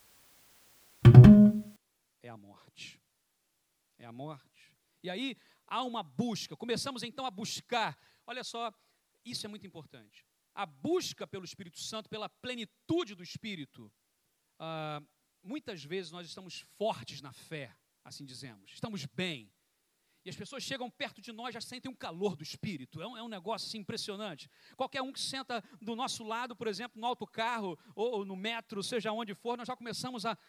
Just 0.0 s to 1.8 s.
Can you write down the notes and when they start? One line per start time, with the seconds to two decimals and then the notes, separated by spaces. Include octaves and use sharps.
1.05 A#2
1.14 B2
1.24 G#3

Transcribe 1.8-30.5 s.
é a morte. É a morte. E aí há uma busca. Começamos então a buscar. Olha só, isso é muito importante. A busca pelo Espírito Santo, pela plenitude do Espírito. Ah, muitas vezes nós estamos fortes na fé, assim dizemos. Estamos bem. E as pessoas chegam perto de nós, já sentem um calor do espírito. É um, é um negócio assim, impressionante. Qualquer um que senta do nosso lado, por exemplo, no autocarro ou, ou no metro, seja onde for, nós já começamos a.